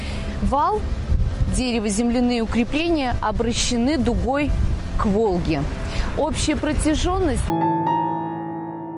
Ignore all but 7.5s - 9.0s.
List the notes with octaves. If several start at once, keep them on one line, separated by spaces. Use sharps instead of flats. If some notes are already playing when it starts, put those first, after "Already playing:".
Already playing: A2 E3 G#5 A5
A5
A#5